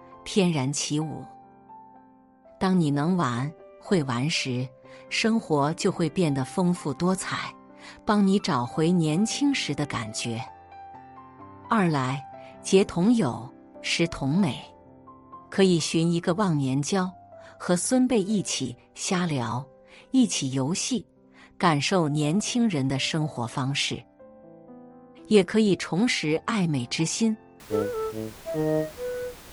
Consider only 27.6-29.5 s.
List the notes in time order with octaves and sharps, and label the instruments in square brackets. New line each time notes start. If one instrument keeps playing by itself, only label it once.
[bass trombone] G#2 [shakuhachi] A4
[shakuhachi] B4
A4
[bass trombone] A2
[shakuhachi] E5
[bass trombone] D#3 [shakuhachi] D#5
[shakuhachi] B4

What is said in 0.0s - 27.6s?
翩然起舞。当你能玩会玩时，生活就会变得丰富多彩，帮你找回年轻时的感觉。二来结同友，识同美，可以寻一个忘年交，和孙辈一起瞎聊，一起游戏，感受年轻人的生活方式。也可以重拾爱美之心，